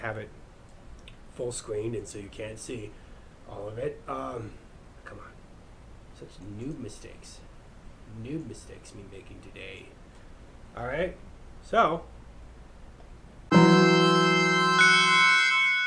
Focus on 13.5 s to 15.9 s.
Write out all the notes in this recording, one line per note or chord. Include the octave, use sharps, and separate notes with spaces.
E3 F#3 C6 E6 G6
F#6 C#7